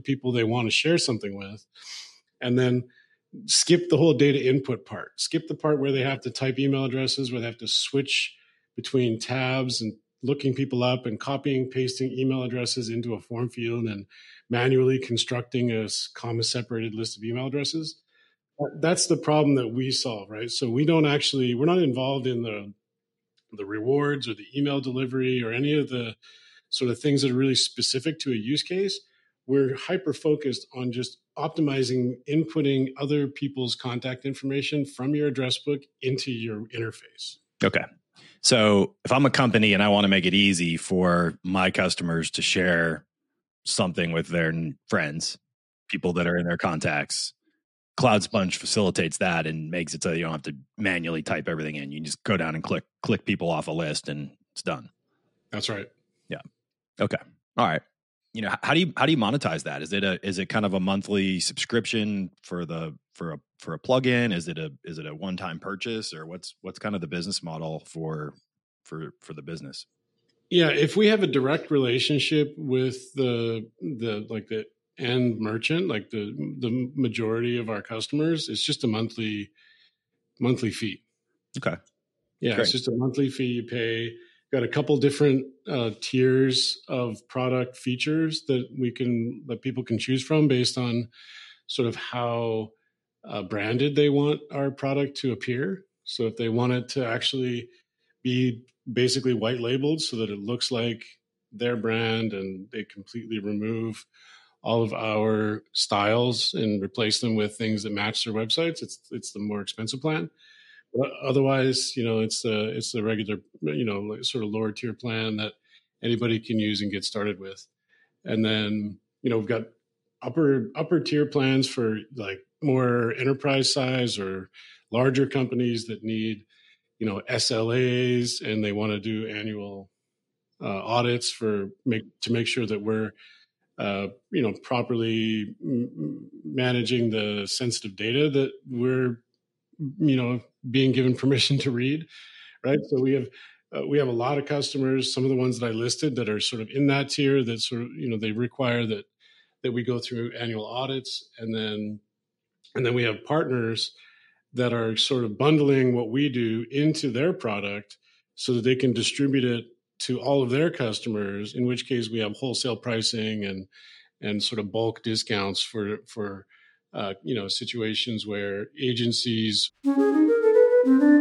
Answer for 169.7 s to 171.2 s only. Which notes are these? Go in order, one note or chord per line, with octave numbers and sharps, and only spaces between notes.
C#4
G#4
D#4
A#4
A4
B4
B4
C4
D4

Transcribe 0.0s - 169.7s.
people they want to share something with. And then skip the whole data input part. Skip the part where they have to type email addresses, where they have to switch between tabs and looking people up and copying, pasting email addresses into a form field and manually constructing a comma separated list of email addresses. That's the problem that we solve, right? So we don't actually, we're not involved in the the rewards or the email delivery or any of the sort of things that are really specific to a use case. We're hyper focused on just optimizing inputting other people's contact information from your address book into your interface. Okay. So if I'm a company and I want to make it easy for my customers to share something with their friends, people that are in their contacts, CloudSponge facilitates that and makes it so you don't have to manually type everything in. You just go down and click click people off a list and it's done. That's right. Yeah. Okay. All right you know how do you how do you monetize that is it a is it kind of a monthly subscription for the for a for a plugin? Is it a is it a one time purchase or what's what's kind of the business model for for for the business? Yeah if we have a direct relationship with the the like the end merchant like the the majority of our customers it's just a monthly monthly fee. Okay. Yeah Great. it's just a monthly fee you pay. Got a couple different uh, tiers of product features that we can that people can choose from based on sort of how uh, branded they want our product to appear. So if they want it to actually be basically white labeled so that it looks like their brand and they completely remove all of our styles and replace them with things that match their websites, it's it's the more expensive plan But otherwise, you know, it's the it's the regular, you know, sort of lower tier plan that anybody can use and get started with. And then, you know, we've got upper upper tier plans for like more enterprise size or larger companies that need, you know, SLAs and they want to do annual uh, audits for make to make sure that we're uh, you know properly m- managing the sensitive data that we're you know being given permission to read right? So we have uh, we have a lot of customers. Some of the ones that i listed that are sort of in that tier that sort of you know they require that that we go through annual audits and then and then we have partners that are sort of bundling what we do into their product so that they can distribute it to all of their customers in which case we have wholesale pricing and and sort of bulk discounts for for uh, you know situations where agencies